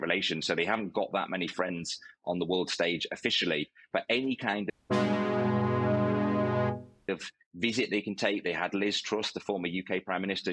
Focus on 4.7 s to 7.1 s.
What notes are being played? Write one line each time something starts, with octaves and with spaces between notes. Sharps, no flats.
G2 B2 G#3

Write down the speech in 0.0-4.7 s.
relations. So they haven't got that many friends on the world stage officially, but any kind